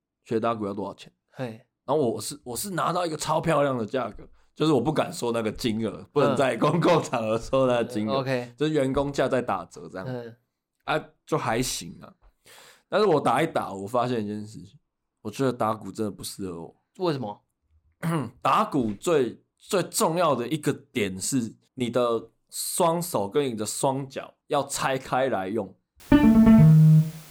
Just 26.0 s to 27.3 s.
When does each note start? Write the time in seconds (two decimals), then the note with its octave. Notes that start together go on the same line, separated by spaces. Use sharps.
26.12 D4
26.23 A3
26.35 A3
26.46 A3
26.58 D#3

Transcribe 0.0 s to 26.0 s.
学打鼓要多少钱？嘿，然后我是我是拿到一个超漂亮的价格，就是我不敢说那个金额，不能在公共场合说那个金额。OK，就是员工价在打折这样。嗯，啊，就还行啊。但是我打一打，我发现一件事情，我觉得打鼓真的不适合我。为什么？打鼓最最重要的一个点是，你的双手跟你的双脚要拆开来用。